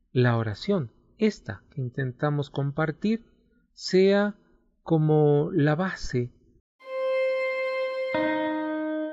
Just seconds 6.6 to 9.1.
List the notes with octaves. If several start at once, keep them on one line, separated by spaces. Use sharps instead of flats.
C5 C6
D#4